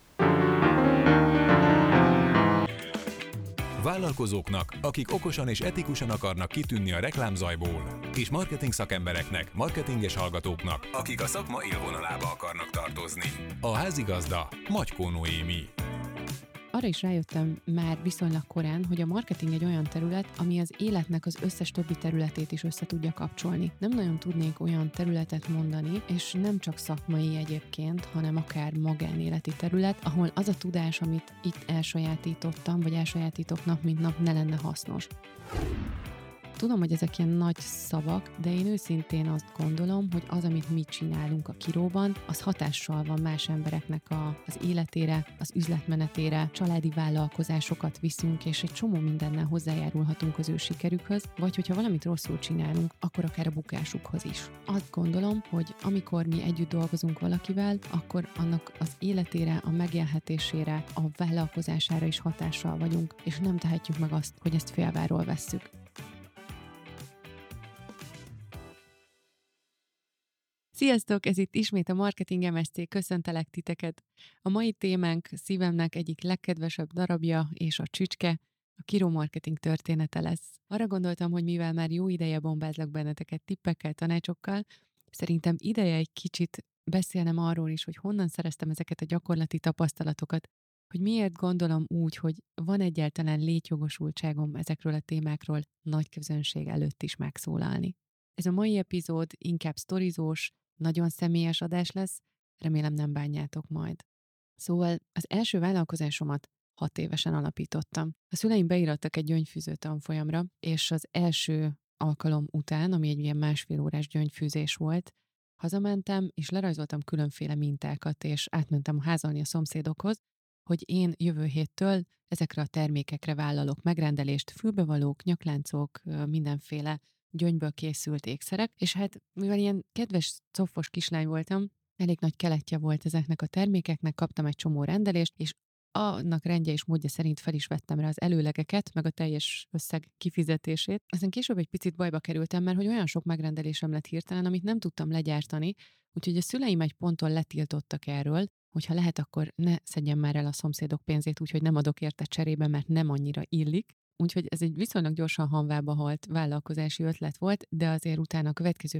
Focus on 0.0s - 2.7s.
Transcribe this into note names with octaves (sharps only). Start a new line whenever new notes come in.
F#2 D3 F3 G4
F#4
D#2 D#3 F4
C4
C#4
D#2 D#3 D4
D4
F#2 D3 F3 D4
D4
D#4
E2 C3 F3
G#2 E3